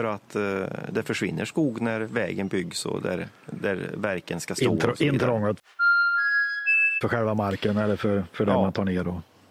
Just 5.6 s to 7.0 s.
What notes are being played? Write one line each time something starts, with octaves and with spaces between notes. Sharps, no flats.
F6
G#6
E7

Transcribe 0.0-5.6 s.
att eh, det försvinner skog när vägen byggs och där, där verken ska stå. Intr- intrånget